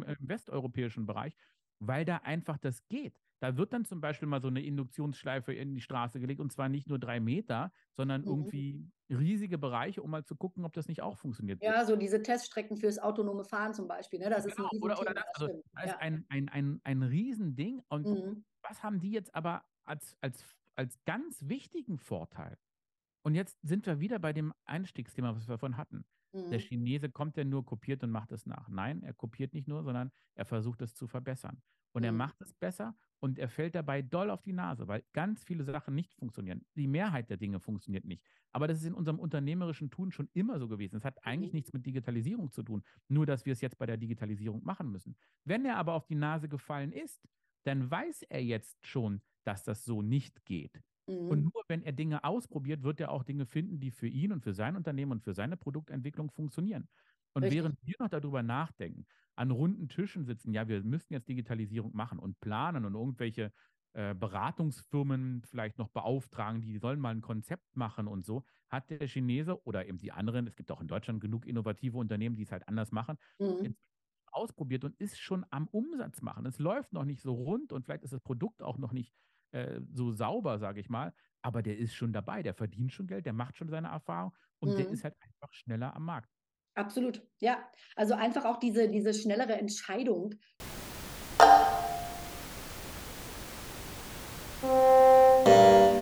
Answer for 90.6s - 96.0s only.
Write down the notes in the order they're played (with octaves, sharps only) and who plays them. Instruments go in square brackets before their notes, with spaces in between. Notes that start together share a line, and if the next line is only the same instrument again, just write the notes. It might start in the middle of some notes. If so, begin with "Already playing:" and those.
[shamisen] D3 F5 G5
[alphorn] C4
[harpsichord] G2 [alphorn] A#3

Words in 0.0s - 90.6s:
im, im westeuropäischen Bereich, weil da einfach das geht. Da wird dann zum Beispiel mal so eine Induktionsschleife in die Straße gelegt und zwar nicht nur drei Meter, sondern Mhm. irgendwie riesige Bereiche, um mal zu gucken, ob das nicht auch funktioniert. Ja, so diese Teststrecken fürs autonome Fahren zum Beispiel, ne? Das ist ein Genau, oder, oder das, also, das ist Ja. ein, ein, ein, ein Riesending. Und Mhm. was haben die jetzt aber als, als, als ganz wichtigen Vorteil? Und jetzt sind wir wieder bei dem Einstiegsthema, was wir davon hatten. Der Mhm. Chinese kommt ja nur, kopiert und macht es nach. Nein, er kopiert nicht nur, sondern er versucht es zu verbessern. Und er Mhm. macht es besser und er fällt dabei doll auf die Nase, weil ganz viele Sachen nicht funktionieren. Die Mehrheit der Dinge funktioniert nicht. Aber das ist in unserem unternehmerischen Tun schon immer so gewesen. Es hat eigentlich Mhm. nichts mit Digitalisierung zu tun, nur dass wir es jetzt bei der Digitalisierung machen müssen. Wenn er aber auf die Nase gefallen ist, dann weiß er jetzt schon, dass das so nicht geht. Und Mhm. nur wenn er Dinge ausprobiert, wird er auch Dinge finden, die für ihn und für sein Unternehmen und für seine Produktentwicklung funktionieren. Und Richtig. während wir noch darüber nachdenken, an runden Tischen sitzen, ja, wir müssen jetzt Digitalisierung machen und planen und irgendwelche äh, Beratungsfirmen vielleicht noch beauftragen, die sollen mal ein Konzept machen und so, hat der Chinese oder eben die anderen, es gibt auch in Deutschland genug innovative Unternehmen, die es halt anders machen, mhm. ausprobiert und ist schon am Umsatz machen. Es läuft noch nicht so rund und vielleicht ist das Produkt auch noch nicht äh, so sauber, sage ich mal, aber der ist schon dabei, der verdient schon Geld, der macht schon seine Erfahrung und mhm. der ist halt einfach schneller am Markt. Absolut, ja. Also einfach auch diese, diese schnellere Entscheidung